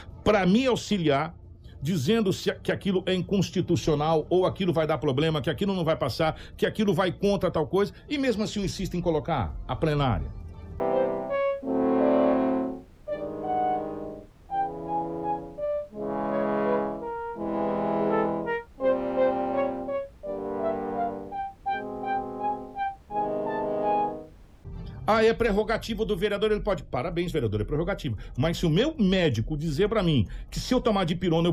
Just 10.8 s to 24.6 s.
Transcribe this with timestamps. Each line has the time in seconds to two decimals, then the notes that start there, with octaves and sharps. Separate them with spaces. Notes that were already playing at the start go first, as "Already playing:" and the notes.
Already playing: C3 E3 G3 B3
10.93 C5
11.28 C#5
11.64 A2 F#3 A3 C4
11.99 D5
13.08 G2 D#3 G#3 D5
13.43 F#5
14.50 E2 C#3 E3 G5
14.87 G#5
15.22 G#5
15.58 D5
15.93 C#3 E3 G#3
16.30 C#5
16.66 B4
17.01 A#4
17.37 E2 C3 E3 G#3
18.10 A4
18.45 A#4
18.80 A#2 G3 C4 C5
19.17 C5
19.53 C#5
19.88 C#5
20.24 G2 D3 G3 A#3 D5
20.60 E5
20.95 F5
21.32 G5
21.67 B2 G#3 C4 G5
22.03 G5
22.39 G#5
22.75 G5
23.11 C3 D#3 G#3 B3 G#5
23.47 A5
23.82 G#5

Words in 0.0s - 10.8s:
para me auxiliar dizendo se, que aquilo é inconstitucional ou aquilo vai dar problema, que aquilo não vai passar, que aquilo vai contra tal coisa, e mesmo assim insistem em colocar a plenária.